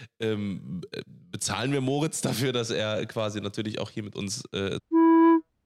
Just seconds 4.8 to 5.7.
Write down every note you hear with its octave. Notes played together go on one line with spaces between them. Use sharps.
E4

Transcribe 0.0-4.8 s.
ähm, äh, bezahlen wir Moritz dafür, dass er quasi natürlich auch hier mit uns äh,